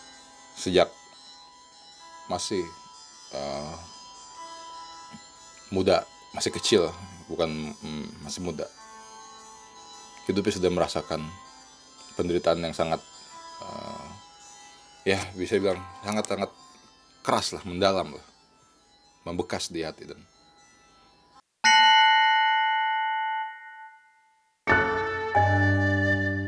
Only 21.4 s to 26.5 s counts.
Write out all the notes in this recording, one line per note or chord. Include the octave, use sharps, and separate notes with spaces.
A5 F#6 A#6 C7 C#7 F#7
A4 F#6 A6 C#7
G2 D5 D#5 G#5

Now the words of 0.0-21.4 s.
sejak masih uh, muda masih kecil bukan mm, masih muda. Hidupnya sudah merasakan penderitaan yang sangat uh, ya bisa bilang sangat sangat keras lah mendalam lah. Membekas di hati dan